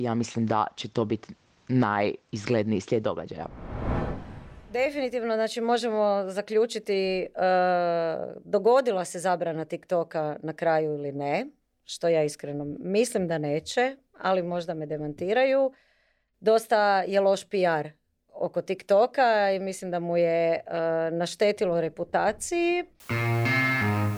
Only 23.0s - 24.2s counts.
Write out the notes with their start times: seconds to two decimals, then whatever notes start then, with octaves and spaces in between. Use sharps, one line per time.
23.10 A#2
23.45 C3
23.81 G#2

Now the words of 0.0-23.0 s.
ja mislim da će to biti najizgledniji slijed događaja. Definitivno, znači možemo zaključiti uh, dogodila se zabrana TikToka na kraju ili ne, što ja iskreno mislim da neće, ali možda me demantiraju. Dosta je loš PR oko TikToka i mislim da mu je uh, naštetilo reputaciji